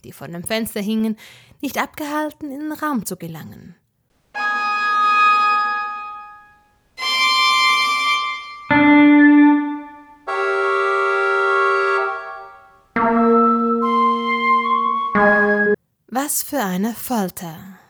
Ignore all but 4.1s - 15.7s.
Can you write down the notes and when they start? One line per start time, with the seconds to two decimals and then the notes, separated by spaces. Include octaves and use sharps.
4.35 G#5 D#6
6.99 C6 D6
8.71 D4
10.27 G4 A#4 C#5 E5
12.96 A#3 E6
13.82 C6
14.64 C#6
15.15 G#3 G#6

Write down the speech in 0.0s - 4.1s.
die vor dem Fenster hingen, nicht abgehalten, in den Raum zu gelangen.